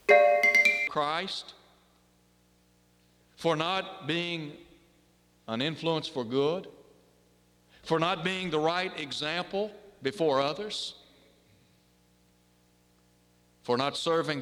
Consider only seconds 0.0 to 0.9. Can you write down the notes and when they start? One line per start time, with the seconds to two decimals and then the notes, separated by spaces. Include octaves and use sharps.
0.09 G#4 D5 F5 C7
0.43 C7
0.55 C7
0.65 D7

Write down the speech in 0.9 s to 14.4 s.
Christ, for not being an influence for good, for not being the right example before others, for not serving